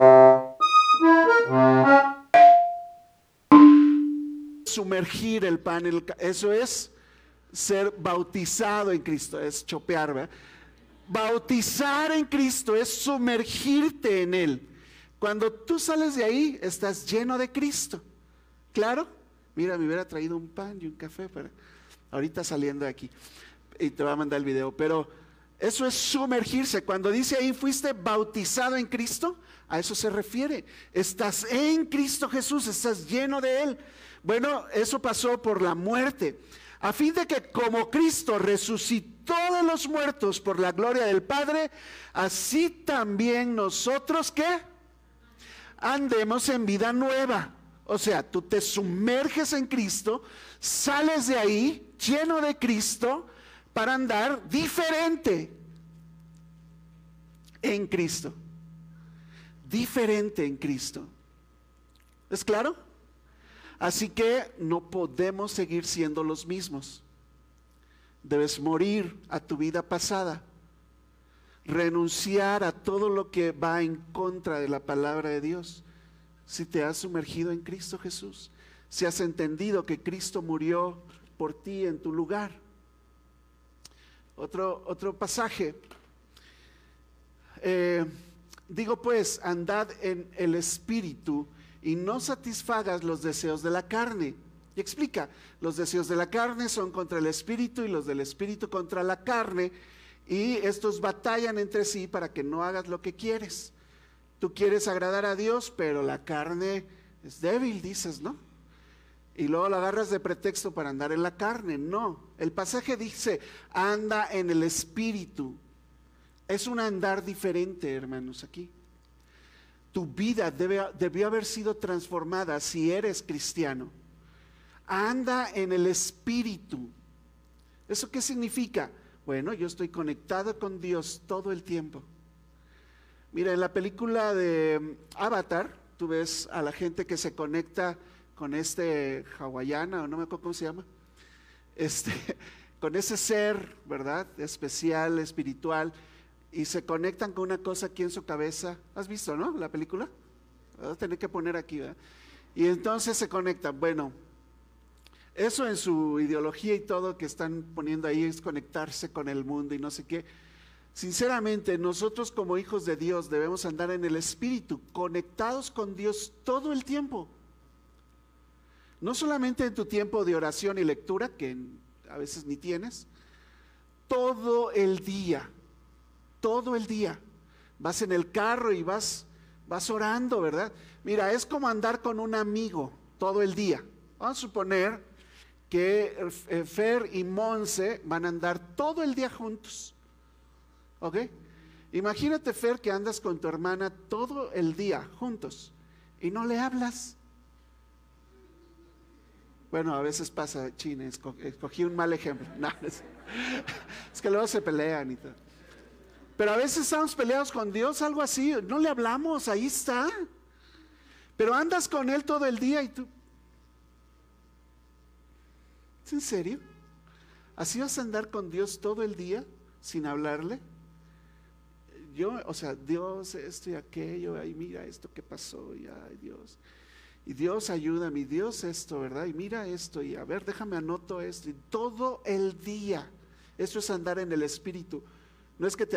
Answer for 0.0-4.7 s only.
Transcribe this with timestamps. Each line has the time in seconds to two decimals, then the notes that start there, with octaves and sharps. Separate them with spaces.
0.01 C3
0.61 D#6
1.02 E4
1.27 A#4
1.47 C3
1.82 C#4
2.34 F5
3.52 D4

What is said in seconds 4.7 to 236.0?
sumergir el pan, eso es ser bautizado en Cristo, es chopear, ¿verdad? Bautizar en Cristo es sumergirte en Él. Cuando tú sales de ahí, estás lleno de Cristo. ¿Claro? Mira, me hubiera traído un pan y un café para ahorita saliendo de aquí y te va a mandar el video, pero eso es sumergirse. Cuando dice ahí fuiste bautizado en Cristo, a eso se refiere. Estás en Cristo Jesús, estás lleno de Él. Bueno, eso pasó por la muerte, a fin de que como Cristo resucitó de los muertos por la gloria del Padre, así también nosotros que andemos en vida nueva. O sea, tú te sumerges en Cristo, sales de ahí lleno de Cristo, para andar diferente en Cristo. Diferente en Cristo. ¿Es claro? Así que no podemos seguir siendo los mismos. Debes morir a tu vida pasada. Renunciar a todo lo que va en contra de la palabra de Dios. Si te has sumergido en Cristo Jesús. Si has entendido que Cristo murió por ti en tu lugar otro, otro pasaje. Eh, digo pues, andad en el espíritu y no satisfagas los deseos de la carne. Y explica, los deseos de la carne son contra el espíritu y los del espíritu contra la carne. Y estos batallan entre sí para que no hagas lo que quieres. Tú quieres agradar a Dios, pero la carne es débil, dices, ¿no? Y luego la agarras de pretexto para andar en la carne. No, el pasaje dice, anda en el espíritu. Es un andar diferente, hermanos, aquí. Tu vida debió haber sido transformada si eres cristiano. Anda en el espíritu. ¿Eso qué significa? Bueno, yo estoy conectado con Dios todo el tiempo. Mira, en la película de Avatar, tú ves a la gente que se conecta con este hawaiana, o no me acuerdo cómo se llama, este, con ese ser, ¿verdad? Especial, espiritual, y se conectan con una cosa aquí en su cabeza. ¿Has visto, no? La película. Voy a tener que poner aquí, ¿verdad? Y entonces se conectan. Bueno, eso en su ideología y todo que están poniendo ahí es conectarse con el mundo y no sé qué. Sinceramente, nosotros como hijos de Dios debemos andar en el Espíritu, conectados con Dios todo el tiempo. No solamente en tu tiempo de oración y lectura, que a veces ni tienes, todo el día, todo el día. Vas en el carro y vas, vas orando, ¿verdad? Mira, es como andar con un amigo todo el día. Vamos a suponer que eh, Fer y Monse van a andar todo el día juntos. ¿Ok? Imagínate, Fer, que andas con tu hermana todo el día juntos y no le hablas. Bueno, a veces pasa, chine, escogí un mal ejemplo. es, que luego se pelean y todo. Pero a veces estamos peleados con Dios, algo así, no le hablamos, ahí está. Pero andas con Él todo el día y tú... ¿Es en serio? ¿Así vas a andar con Dios todo el día sin hablarle? yo, o sea, Dios, esto y aquello, ay, mira esto que pasó, y ay, Dios. Y Dios ayúdame, y Dios esto, ¿verdad? Y mira esto, y a ver, déjame anoto esto, y todo el día. Eso es andar en el Espíritu. No es que te